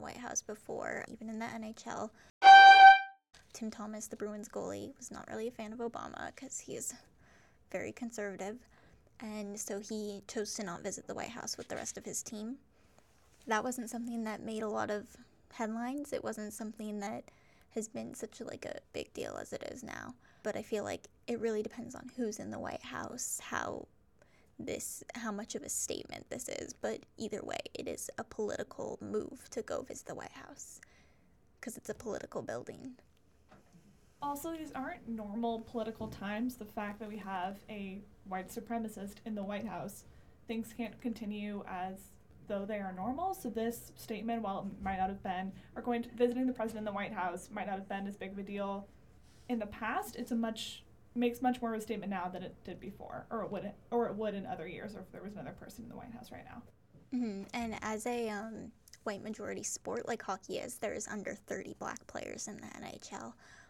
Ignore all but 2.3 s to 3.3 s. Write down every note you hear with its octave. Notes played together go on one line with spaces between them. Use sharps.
G5